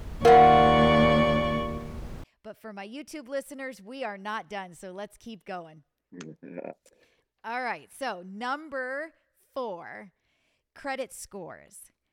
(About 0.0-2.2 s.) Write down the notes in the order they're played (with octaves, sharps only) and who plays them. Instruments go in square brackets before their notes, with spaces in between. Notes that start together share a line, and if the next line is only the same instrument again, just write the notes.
[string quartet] D#2 D5 C#6 [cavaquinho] F4 F#5 [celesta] A#4